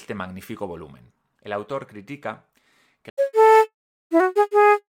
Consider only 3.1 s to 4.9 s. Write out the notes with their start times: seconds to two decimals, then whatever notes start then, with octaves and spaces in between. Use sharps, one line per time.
3.18 C#5
3.35 A4
4.12 E4
4.20 F#4
4.36 G#4
4.53 G#4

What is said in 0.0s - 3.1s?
este magnífico volumen. El autor critica que